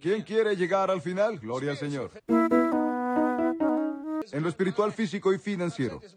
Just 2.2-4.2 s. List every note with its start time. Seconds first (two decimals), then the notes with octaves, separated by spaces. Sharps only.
2.29 A#3 E4
2.50 B3 E4
2.72 B3 D#4
3.16 D#4
3.38 E4
3.60 C#4 D#4
3.69 B3
3.77 C#4
4.04 D#4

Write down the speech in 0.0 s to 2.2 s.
¿Quién quiere llegar al final? Gloria al Señor.